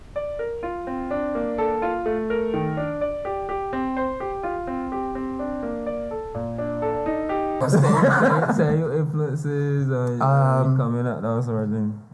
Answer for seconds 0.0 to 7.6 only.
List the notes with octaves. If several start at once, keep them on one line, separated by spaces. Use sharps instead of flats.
D5
A#4
F4
C4
D4
A#3
A4
F4
A3
A#4
D#3
D4
D5
G4
G4
C4
C5
G4
F4
C4
G4
C4
D4
A#3
D5
A4
A#2
D4
A4
D#4
G4